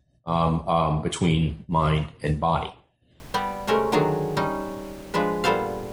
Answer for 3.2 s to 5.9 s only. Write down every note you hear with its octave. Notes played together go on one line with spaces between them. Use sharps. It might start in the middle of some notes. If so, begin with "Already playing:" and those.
G3 B3 G4 D5
C3 G#3 A3 C#4 A#4
D3 D#3 F#3 D4 G#4 A#5
G3 C#4 D#4
F3 G#3 D4 B4
A#2 G3 B3 A4 C5 F5